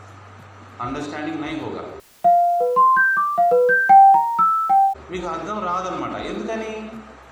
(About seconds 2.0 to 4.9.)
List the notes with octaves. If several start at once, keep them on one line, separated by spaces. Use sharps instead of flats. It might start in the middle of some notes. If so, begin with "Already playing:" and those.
F5
B4
C6
G6
D6
F5
B4
G6
G5
A#5
E6
G5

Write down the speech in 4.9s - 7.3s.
మీకు అర్థం రాదనమాట ఎందుకని